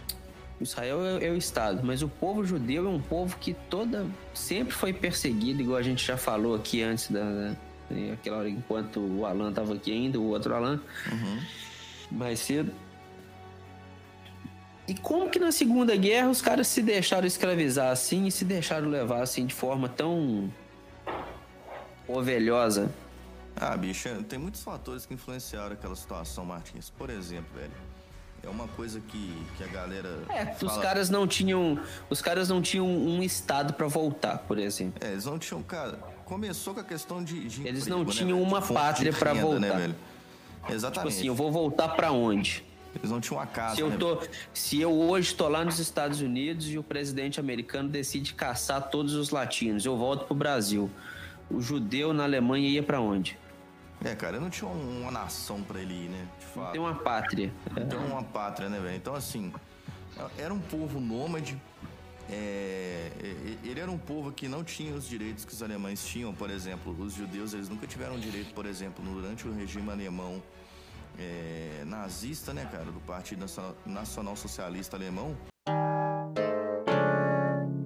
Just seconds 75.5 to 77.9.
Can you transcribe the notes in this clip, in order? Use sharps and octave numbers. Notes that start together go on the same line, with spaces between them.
D#3 G3 G#5
G#2 A3 A4 C5 D#5
C#3 F3 G#3 A3 C#4 D4 A4 D5